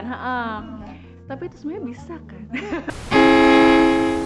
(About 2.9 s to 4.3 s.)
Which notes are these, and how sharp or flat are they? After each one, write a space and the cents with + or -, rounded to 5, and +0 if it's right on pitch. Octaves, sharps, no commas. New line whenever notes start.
C4 +45 E4 +0 G#4 +20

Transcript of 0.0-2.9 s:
Ha tapi itu sebenarnya bisa kan?